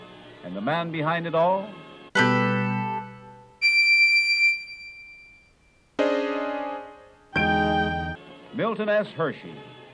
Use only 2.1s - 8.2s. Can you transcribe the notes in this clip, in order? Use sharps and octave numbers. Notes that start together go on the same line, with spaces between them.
B2 G3 G4 A4 B4
D7
C#4 D4 G#4 C5 D5 D#5
E2 D3 G#3 D#4 G5 G6 D7